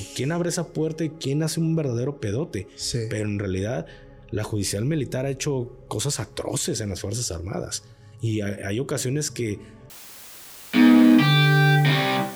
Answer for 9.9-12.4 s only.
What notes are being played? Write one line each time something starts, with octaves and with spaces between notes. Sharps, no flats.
G#2 B3
D3 G4
C3 G3